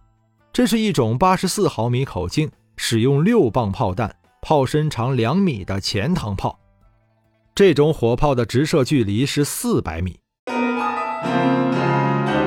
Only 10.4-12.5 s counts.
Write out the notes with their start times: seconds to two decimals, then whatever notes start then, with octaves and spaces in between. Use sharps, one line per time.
10.47 B3 A#4
10.77 G#5 A5 D#6
10.96 E5
11.22 C#3 F3 A#3 C4
11.72 C#3 F3 F#3 G#3
12.26 D2 D#4 G4 C5 F#5 A5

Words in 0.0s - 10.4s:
这是一种八十四毫米口径、使用六磅炮弹、炮身长两米的前膛炮。这种火炮的直射距离是四百米，